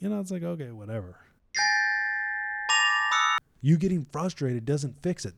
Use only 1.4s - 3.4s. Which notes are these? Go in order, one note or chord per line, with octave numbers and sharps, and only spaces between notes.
G#5 G6 A6 A#6 C7
A5 B5 D6 A6 A#6 F7
B5 D#6 E6 F#6 C#7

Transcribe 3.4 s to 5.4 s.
You getting frustrated doesn't fix it.